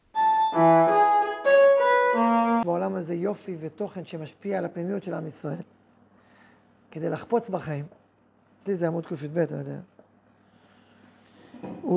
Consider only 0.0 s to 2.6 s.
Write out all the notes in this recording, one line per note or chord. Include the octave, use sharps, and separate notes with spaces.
A5
E3
G#4
C#5
B4
A#3